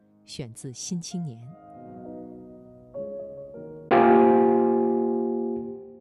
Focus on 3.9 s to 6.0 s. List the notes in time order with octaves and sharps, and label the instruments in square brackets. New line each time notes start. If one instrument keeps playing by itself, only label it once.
[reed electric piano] A#3 F4 G4 C5 G#5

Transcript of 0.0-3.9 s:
选自《新青年》。